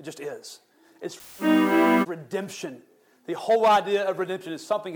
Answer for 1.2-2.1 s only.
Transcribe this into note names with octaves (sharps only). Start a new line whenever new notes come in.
G3 B3 D#4
E4